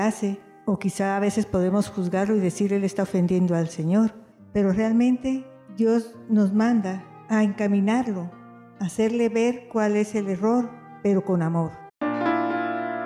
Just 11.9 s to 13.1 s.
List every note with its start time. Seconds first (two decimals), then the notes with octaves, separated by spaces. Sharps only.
12.01 A#2 D4
12.21 F4
12.26 E4
12.50 F4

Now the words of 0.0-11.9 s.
hace, o quizá a veces podemos juzgarlo y decir él está ofendiendo al Señor, pero realmente Dios nos manda a encaminarlo hacerle ver cuál es el error, pero con amor.